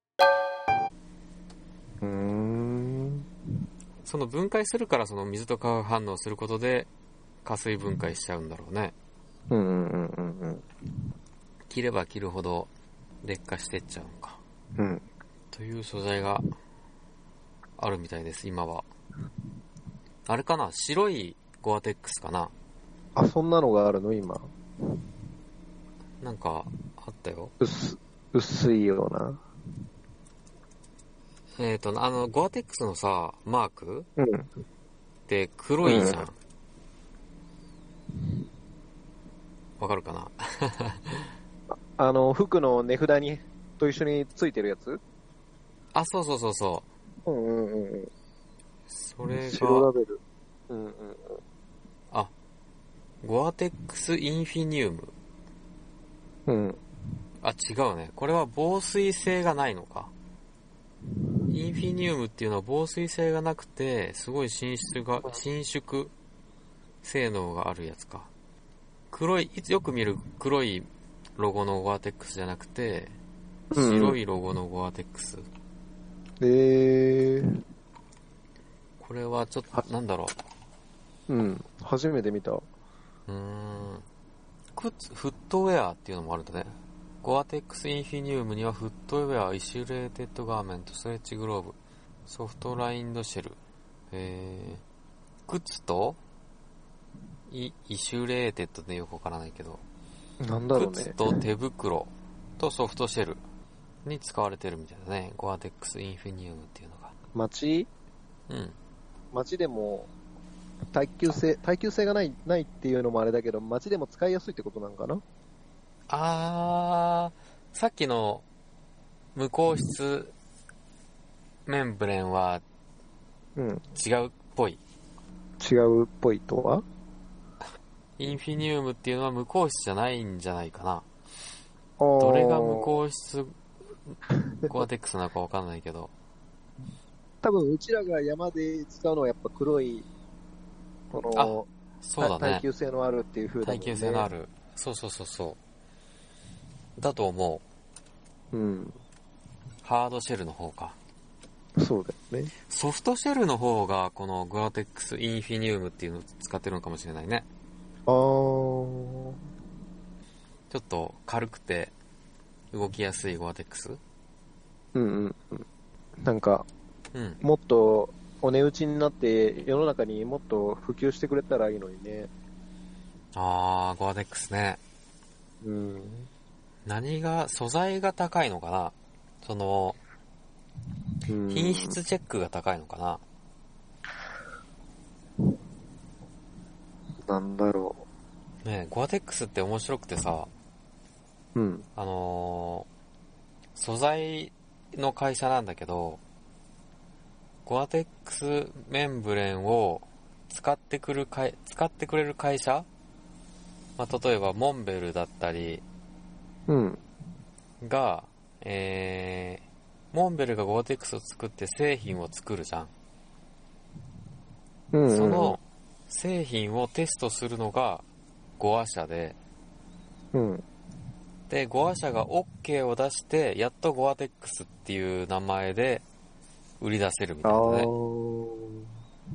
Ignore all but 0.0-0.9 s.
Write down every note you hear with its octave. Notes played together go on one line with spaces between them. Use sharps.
C#5 F#5 A5 D6 G6
G5